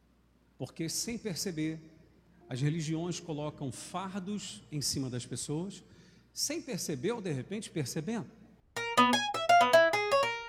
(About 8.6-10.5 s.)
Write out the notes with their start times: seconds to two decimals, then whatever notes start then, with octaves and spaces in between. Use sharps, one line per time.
8.77 A#4
8.97 B3
9.13 G#5
9.34 E5
9.49 F5
9.61 B3
9.73 E4
9.93 G#4
10.12 C#5
10.23 A#4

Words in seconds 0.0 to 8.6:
Porque sem perceber, as religiões colocam fardos em cima das pessoas, sem perceber ou de repente percebendo,